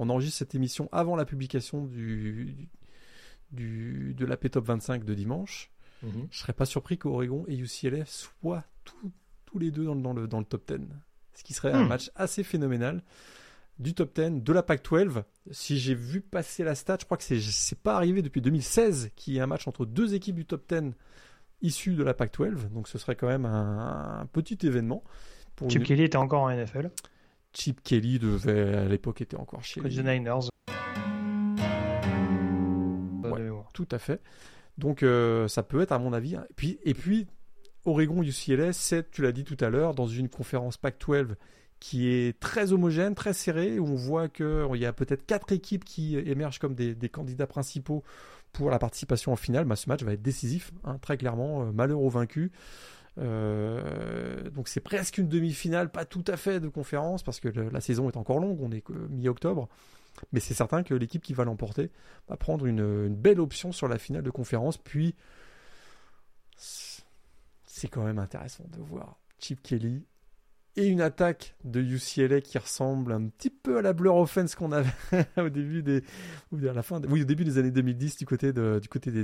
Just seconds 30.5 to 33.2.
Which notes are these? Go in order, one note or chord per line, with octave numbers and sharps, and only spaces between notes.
B3 D4 C#5
G#3
F2 A#2 D#4
F#2 G3 C#4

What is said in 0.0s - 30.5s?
On enregistre cette émission avant la publication du, du de l'AP Top 25 de dimanche. Je mhm. Je serais pas surpris qu'Oregon et UCLA soient tous les deux dans, dans, le, dans le top 10. Ce qui serait un hmm. match assez phénoménal du top 10 de la PAC-12. Si j'ai vu passer la stat, je crois que c'est c'est pas arrivé depuis 2016 qu'il y ait un match entre deux équipes du top 10 issues de la PAC-12. Donc ce serait quand même un, petit événement. Chip Kelly était encore en NFL. Chip Kelly devait à l'époque était encore chez les Niners.